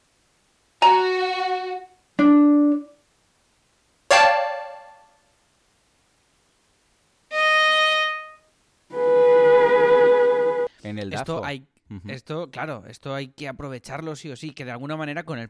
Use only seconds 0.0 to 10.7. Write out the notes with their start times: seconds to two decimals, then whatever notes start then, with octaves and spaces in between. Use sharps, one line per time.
0.82 F#4 G#5 A#5
2.19 D4
4.11 C#5 D5 F5 G5 A5
7.33 D#5
8.95 G#4 B4